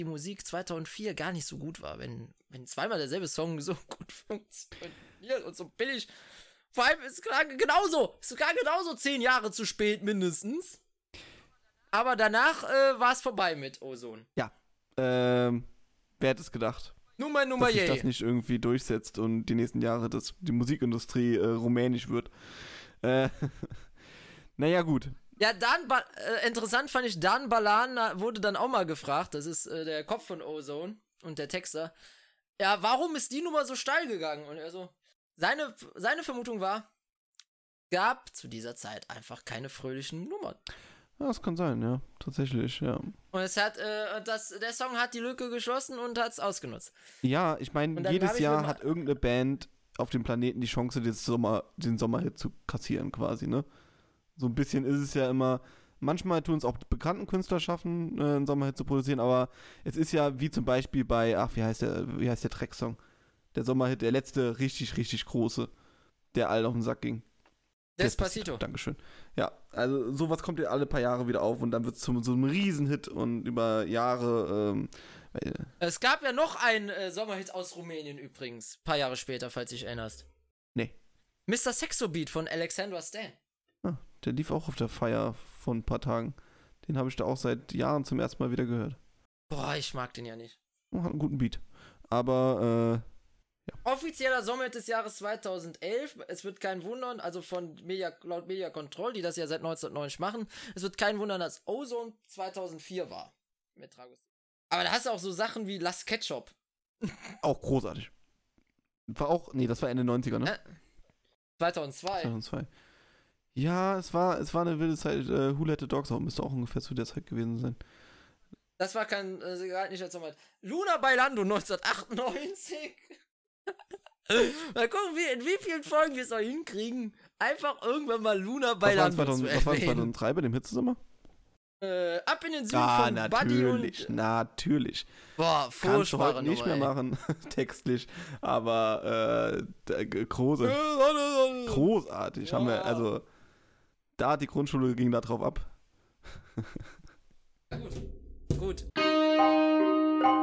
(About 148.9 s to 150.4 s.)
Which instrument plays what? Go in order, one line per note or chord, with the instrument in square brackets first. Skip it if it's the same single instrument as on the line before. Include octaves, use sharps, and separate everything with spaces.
[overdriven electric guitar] D#4 [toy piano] F#4
[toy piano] C5 G5 C6
F#4
C5 G5 C6